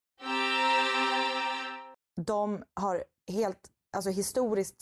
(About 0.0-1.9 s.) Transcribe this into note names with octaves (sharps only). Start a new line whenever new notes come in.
C4 G4 G5 A#5 E6 A6